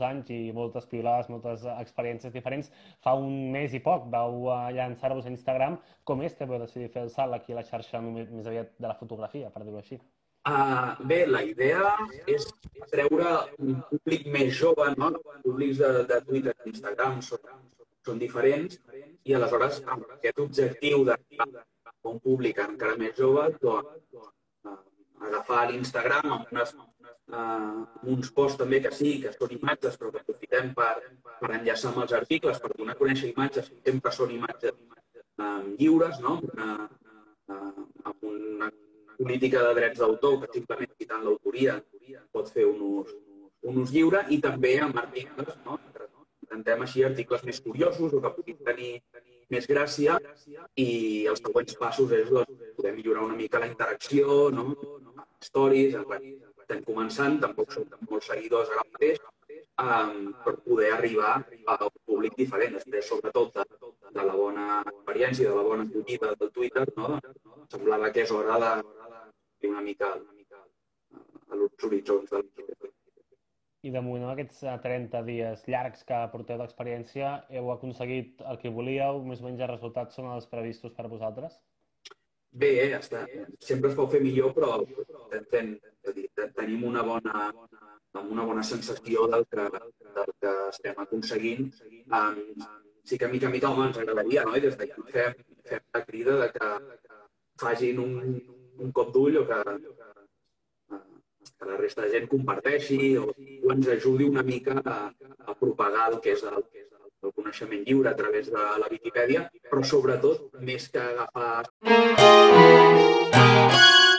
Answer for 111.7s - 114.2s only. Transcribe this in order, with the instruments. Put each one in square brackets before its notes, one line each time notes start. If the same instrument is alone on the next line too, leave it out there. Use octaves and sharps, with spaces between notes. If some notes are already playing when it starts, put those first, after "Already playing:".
[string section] A3 A#3
[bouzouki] F4 G4 G#4 [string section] D#5
[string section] E3 B3
A#4
[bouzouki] B2 A4 A#4 [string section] G#3 G4
[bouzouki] F4 F#4 [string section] F#6 G#6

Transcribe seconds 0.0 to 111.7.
anys i moltes piolades, moltes experiències diferents. Fa un mes i poc vau llançar-vos a Instagram. Com és que vau decidir fer el salt aquí a la xarxa més aviat de la fotografia, per dir-ho així? Uh, bé, la idea és treure un públic més jove, no? Públics de, de Twitter Instagram són, són diferents i aleshores amb aquest objectiu de un públic encara més jove, doncs, agafar l'Instagram amb, unes, uh, uns posts també que sí, que són imatges, però que aprofitem per, per enllaçar amb els articles, per donar a conèixer imatges que sempre són imatges uh, lliures, no? Una, uh, amb una política de drets d'autor, que simplement quitant l'autoria pot fer un ús, un ús lliure, i també amb articles, no? intentem així articles més curiosos o que puguin tenir més gràcia i els següents passos és doncs, poder millorar una mica la interacció, no? stories, estem començant, tampoc som molts seguidors ara mateix, um, per poder arribar a un públic diferent. Després, sobretot, de, de la bona experiència, de la bona acollida del Twitter, no? semblava que és hora de, una mica, una mica a els horitzons del i de moment, aquests 30 dies llargs que porteu d'experiència, heu aconseguit el que volíeu? Més o menys els resultats són els previstos per vosaltres? Bé, eh, està. sempre es pot fer millor, però ten, ten, tenim una bona, una bona sensació del que, del que estem aconseguint. Um, sí que mica mica home, ens agradaria, no? I des d'aquí fem, fem la crida de que facin un, un cop d'ull o que, que la resta de gent comparteixi o, o ens ajudi una mica a, a propagar el que és el, el coneixement lliure a través de la Viquipèdia, però sobretot, més que agafar